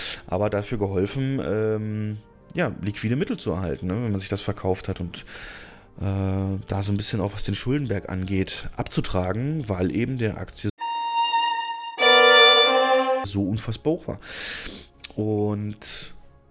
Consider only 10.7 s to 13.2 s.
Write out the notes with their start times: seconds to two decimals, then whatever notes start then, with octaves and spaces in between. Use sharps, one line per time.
10.80 A#5
11.99 B3 A#4 D5
12.64 C4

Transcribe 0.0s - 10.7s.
aber dafür geholfen, ähm, ja, liquide Mittel zu erhalten, ne, wenn man sich das verkauft hat und äh, da so ein bisschen auch was den Schuldenberg angeht, abzutragen, weil eben der Aktie